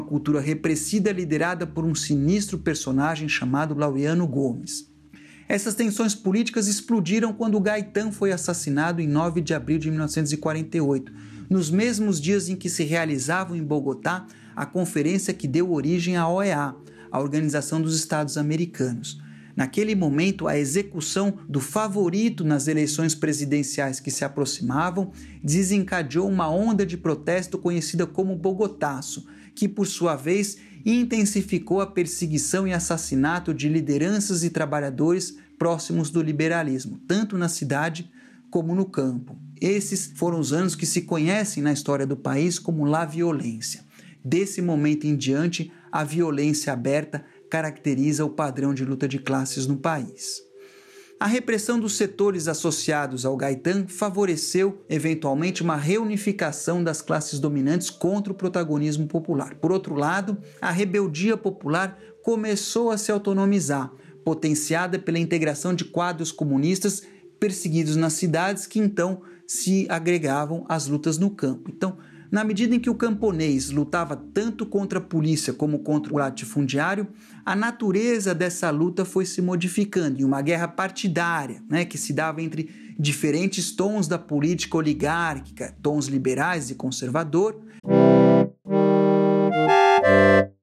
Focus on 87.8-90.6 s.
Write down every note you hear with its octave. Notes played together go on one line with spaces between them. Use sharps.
C3 E3 G3
D#3 G3
D#3 F5
G4 F5 G#5 A5
G2 C5 D5 E5